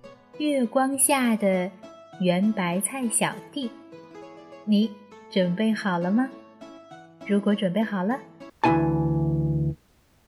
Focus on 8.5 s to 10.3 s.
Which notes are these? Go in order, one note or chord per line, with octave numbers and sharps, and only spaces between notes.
D2 E3 C4 E4 G#5 A5